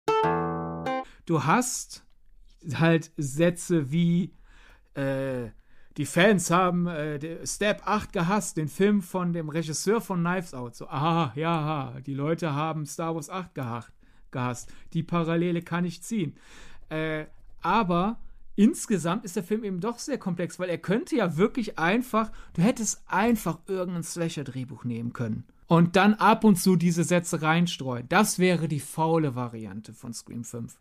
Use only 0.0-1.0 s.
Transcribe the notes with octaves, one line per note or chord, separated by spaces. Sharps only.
A4
E2
C4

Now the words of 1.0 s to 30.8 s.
Du hast halt Sätze wie äh, die Fans haben äh, Step 8 gehasst, den Film von dem Regisseur von Knives Out. So, aha, ja, die Leute haben Star Wars 8 gehasst. Die Parallele kann ich ziehen. Äh, aber insgesamt ist der Film eben doch sehr komplex, weil er könnte ja wirklich einfach, du hättest einfach irgendein Slasher-Drehbuch nehmen können. Und dann ab und zu diese Sätze reinstreuen. Das wäre die faule Variante von Scream 5.